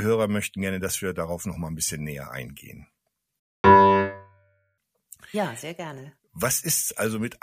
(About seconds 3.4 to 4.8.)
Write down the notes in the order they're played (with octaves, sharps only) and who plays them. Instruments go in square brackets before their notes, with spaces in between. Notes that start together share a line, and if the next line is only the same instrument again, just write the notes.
[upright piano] G2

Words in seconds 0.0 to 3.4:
Hörer möchten gerne, dass wir darauf noch mal ein bisschen näher eingehen.